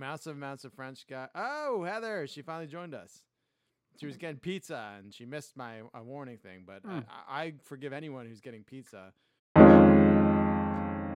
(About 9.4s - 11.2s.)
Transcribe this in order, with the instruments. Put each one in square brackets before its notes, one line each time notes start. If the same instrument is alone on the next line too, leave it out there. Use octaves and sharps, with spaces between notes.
[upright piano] F2 D#3 G#3 C#4 F4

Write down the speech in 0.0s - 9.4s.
Massive amounts of French guy. Oh, Heather, she finally joined us. She was getting pizza and she missed my a warning thing, but Hmm. I, I forgive anyone who's getting pizza